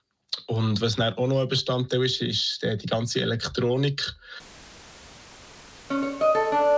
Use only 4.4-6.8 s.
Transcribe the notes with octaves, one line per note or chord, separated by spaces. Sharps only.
C#4
C#5
D#5
A4
D4